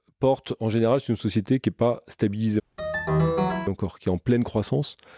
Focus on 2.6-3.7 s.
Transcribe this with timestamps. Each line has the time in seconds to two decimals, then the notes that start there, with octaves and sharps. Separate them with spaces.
2.78 D#5
2.94 A5
3.07 D#2
3.20 E3
3.38 F#3
3.50 E4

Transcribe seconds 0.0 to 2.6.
porte en général sur une société qui n'est pas stabilisée